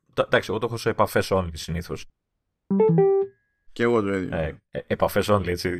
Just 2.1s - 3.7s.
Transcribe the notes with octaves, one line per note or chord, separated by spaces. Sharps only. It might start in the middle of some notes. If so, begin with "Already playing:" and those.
G3
A4
E3
G4